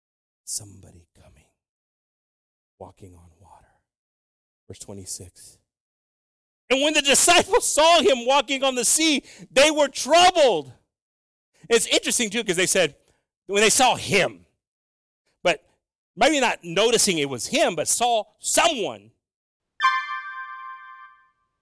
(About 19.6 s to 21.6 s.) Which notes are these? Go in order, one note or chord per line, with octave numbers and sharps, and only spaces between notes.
C6 D6 G6 A6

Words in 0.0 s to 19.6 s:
somebody coming, walking on water. Verse 26. And when the disciples saw him walking on the sea, they were troubled. It's interesting too, because they said, when they saw him, but maybe not noticing it was him, but saw someone